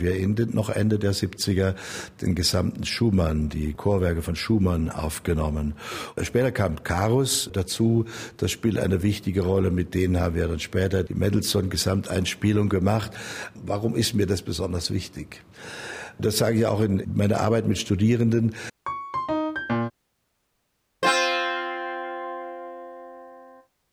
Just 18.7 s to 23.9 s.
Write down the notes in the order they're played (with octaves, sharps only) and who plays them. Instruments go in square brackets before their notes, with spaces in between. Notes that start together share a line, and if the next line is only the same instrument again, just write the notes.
[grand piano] C#6
C6
D#4
G6
A#2
[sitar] C4 F4 C5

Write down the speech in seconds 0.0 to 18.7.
wir in den, noch Ende der 70er den gesamten Schumann, die Chorwerke von Schumann aufgenommen. Später kam Karus dazu, das spielt eine wichtige Rolle, mit denen haben wir dann später die Mendelssohn-Gesamteinspielung gemacht. Warum ist mir das besonders wichtig? Das sage ich auch in meiner Arbeit mit Studierenden.